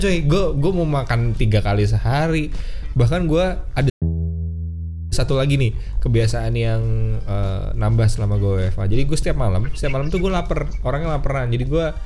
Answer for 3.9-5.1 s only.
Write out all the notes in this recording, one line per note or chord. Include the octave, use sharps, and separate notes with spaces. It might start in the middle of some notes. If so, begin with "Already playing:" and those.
E2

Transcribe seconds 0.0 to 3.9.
coy, gue gue mau makan tiga kali sehari. Bahkan gue ada